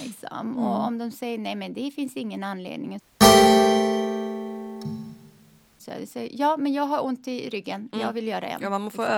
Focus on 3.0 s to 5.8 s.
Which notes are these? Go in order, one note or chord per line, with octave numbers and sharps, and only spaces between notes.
A3 G4 A#4 C5 C6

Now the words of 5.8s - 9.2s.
Så jag säger, ja, men jag har ont i ryggen. Jag vill göra en. Ja man får liksom.